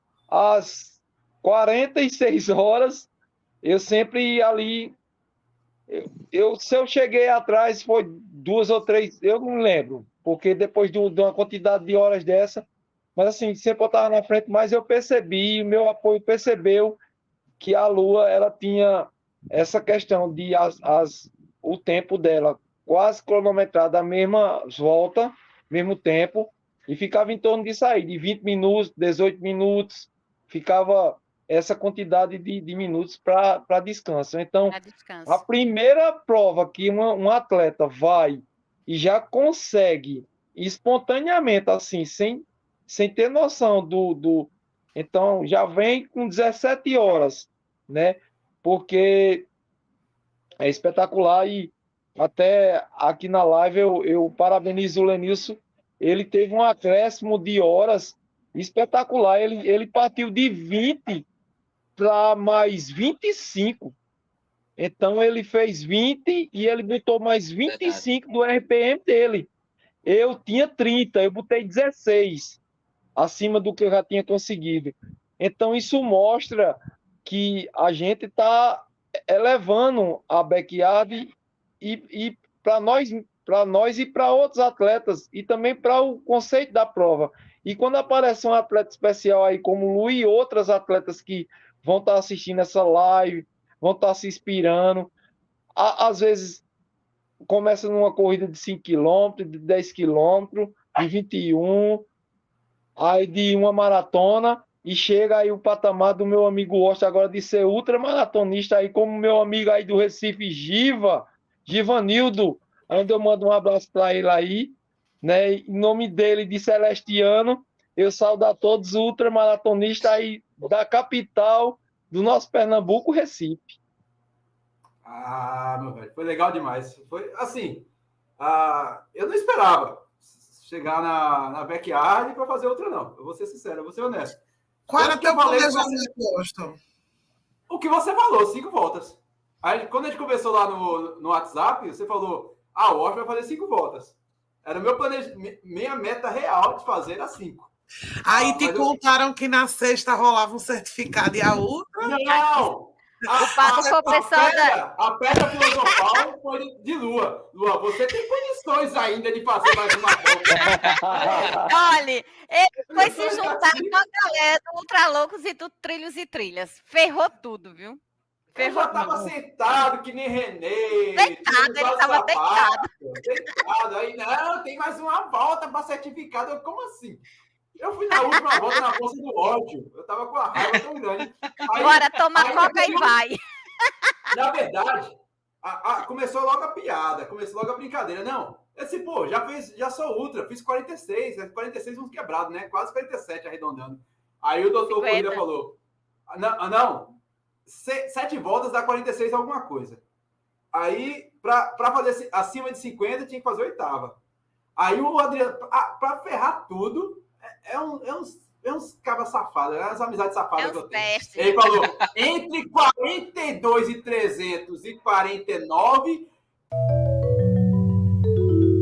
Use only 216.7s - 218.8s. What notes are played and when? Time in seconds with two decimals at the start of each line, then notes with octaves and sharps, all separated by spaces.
216.72 B2 E5
216.89 E2 D5
217.06 E2 C#5
217.23 A2 B4
217.39 F#3
217.56 F#3
217.73 G2
217.90 G2
218.07 G2
218.24 G2 A4
218.37 F#4
218.41 G2
218.49 E4
218.62 F#4